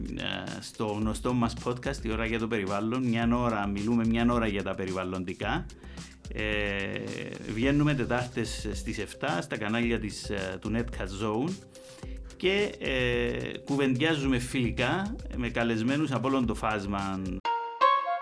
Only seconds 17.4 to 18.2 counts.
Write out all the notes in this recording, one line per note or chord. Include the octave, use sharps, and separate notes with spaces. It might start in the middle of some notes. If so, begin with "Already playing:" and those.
A#4
C5 C#5 C#6
F5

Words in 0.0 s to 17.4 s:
ε, στο γνωστό μας podcast, η ώρα για το περιβάλλον. Μια ώρα, μιλούμε μια ώρα για τα περιβαλλοντικά. Ε, βγαίνουμε Τετάρτες στις 7 στα κανάλια της, ε, του Netcast Zone και ε, κουβεντιάζουμε φιλικά με καλεσμένους από όλο το φάσμα